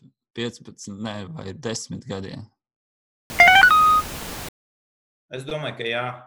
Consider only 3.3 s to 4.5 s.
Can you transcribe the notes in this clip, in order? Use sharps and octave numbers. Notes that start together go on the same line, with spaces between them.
F5
F#5
G5
F#6
D#6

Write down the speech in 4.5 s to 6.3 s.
Es domāju, ka jā,